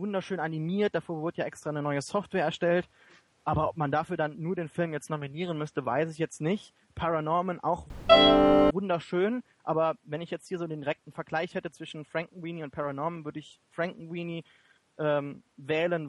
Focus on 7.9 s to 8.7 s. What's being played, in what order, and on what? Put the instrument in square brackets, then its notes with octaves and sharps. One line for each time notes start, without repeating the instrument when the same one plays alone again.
[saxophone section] D3 G3 C4 E5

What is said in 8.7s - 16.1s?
wunderschön, aber wenn ich jetzt hier so den direkten Vergleich hätte zwischen Frankenweenie und Paranorman, würde ich Frankenweenie ähm, wählen,